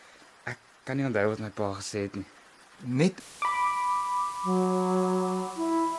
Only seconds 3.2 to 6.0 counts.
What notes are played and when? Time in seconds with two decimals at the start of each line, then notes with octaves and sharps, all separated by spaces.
3.42 B5 D6
4.44 F#3
5.57 E4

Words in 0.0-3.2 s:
Ek kan nie onthou wat my pa gesê het nie. net